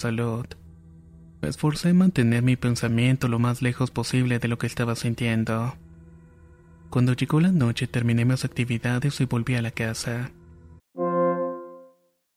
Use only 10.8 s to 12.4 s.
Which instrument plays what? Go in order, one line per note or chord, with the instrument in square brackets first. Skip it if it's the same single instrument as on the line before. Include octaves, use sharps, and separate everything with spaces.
[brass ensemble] F3 C4 F4 C5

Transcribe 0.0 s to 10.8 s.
salud. Me esforcé en mantener mi pensamiento lo más lejos posible de lo que estaba sintiendo. Cuando llegó la noche terminé mis actividades y volví a la casa.